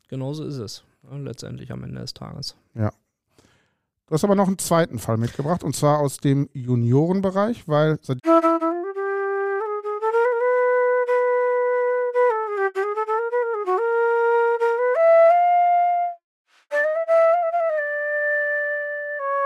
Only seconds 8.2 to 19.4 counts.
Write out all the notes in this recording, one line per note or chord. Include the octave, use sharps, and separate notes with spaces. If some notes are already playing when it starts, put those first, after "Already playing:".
E4
E4
E4
F4
G4
G4
A4
G#4
G#4
A4
A#4
B4
A#4
B4
B4
B4
A4
G#4
G4
G4
G#4
A4
A4
A#4
B4
A#4
G#4
F#4
A#4
A#4
B4
E5
F5
D5
D#5
E5
E5
F5
E5
F5
E5
D#5
D5
C#5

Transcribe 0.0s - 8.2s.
Genauso ist es. Letztendlich am Ende des Tages. Ja. Du hast aber noch einen zweiten Fall mitgebracht, und zwar aus dem Juniorenbereich, weil seit